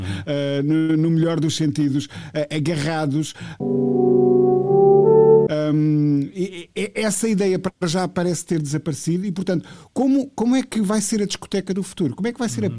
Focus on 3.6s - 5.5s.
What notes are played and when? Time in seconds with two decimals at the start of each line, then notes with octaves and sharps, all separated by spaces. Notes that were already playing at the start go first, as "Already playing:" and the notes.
Already playing: C#3 G3 B3
3.89 F#4
4.65 D3 F#3 A3 G4
5.03 A4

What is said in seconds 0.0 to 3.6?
uh, no, no, melhor dos sentidos, agarrados.